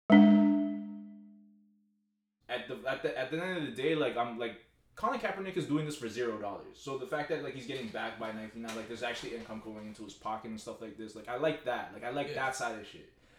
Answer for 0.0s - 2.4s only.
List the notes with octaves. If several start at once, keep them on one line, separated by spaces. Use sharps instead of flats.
G#3 D4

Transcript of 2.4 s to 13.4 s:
At the at the at the end of the day, like I'm like Colin Kaepernick is doing this for zero dollars. So the fact that like he's getting backed by Nike now, like there's actually income going into his pocket and stuff like this. Like I like that. Like I like Yeah. that side of shit.